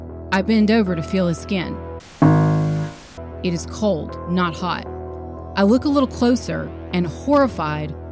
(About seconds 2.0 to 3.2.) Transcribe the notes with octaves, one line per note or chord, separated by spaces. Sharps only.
G#1